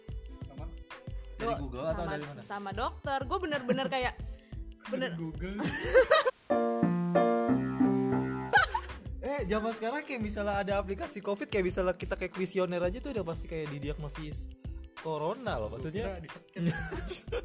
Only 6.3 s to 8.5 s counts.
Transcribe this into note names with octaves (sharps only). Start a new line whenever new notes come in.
A#3 F4 D5
F3
A#3 F4 D5
C2
C3 G3
C2